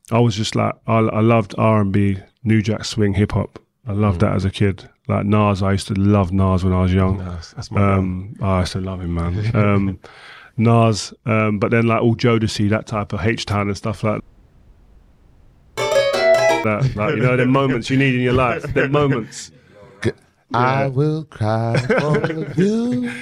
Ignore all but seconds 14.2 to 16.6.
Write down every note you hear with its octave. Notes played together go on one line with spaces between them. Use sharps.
A4 C#5 D5
C#5 D#5
A#3 F#4 E5
E5 G#5
E4 A#4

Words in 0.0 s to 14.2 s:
I was just like, I, I loved R and B, New Jack Swing, hip hop. I loved that as a kid. Like Nas, I used to love Nas when I was young. Nas, that's my Um, oh, I still love him, man. Um, Nas, um, but then like all Jodeci, that type of H Town and stuff like